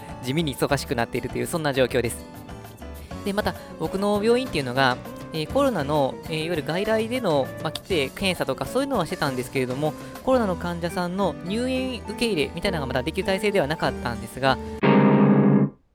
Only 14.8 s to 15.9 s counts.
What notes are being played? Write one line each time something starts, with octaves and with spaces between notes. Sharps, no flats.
C#2 D3 G3 G#3 C4 A#4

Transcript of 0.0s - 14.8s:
地味に忙しくなっているという、そんな状況です。で、また、僕の病院っていうのが、えー、コロナの、えー、いわゆる外来での、まあ、来て検査とかそういうのはしてたんですけれども、コロナの患者さんの入院受け入れみたいなのがまだできる体制ではなかったんですが、